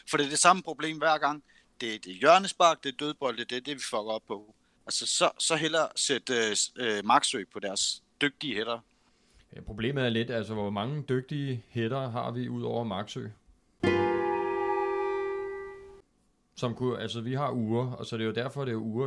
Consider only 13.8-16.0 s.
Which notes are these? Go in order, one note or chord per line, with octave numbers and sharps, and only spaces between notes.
F4 G4 B4 G#5 A#5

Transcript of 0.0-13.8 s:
For det er det samme problem hver gang. Det, det er hjørnespark, det er dødbold, det er det, vi fucker op på. Altså, så, så hellere sætte øh, Maxø på deres dygtige hætter. Ja, problemet er lidt, altså hvor mange dygtige hætter har vi ud over Maxø?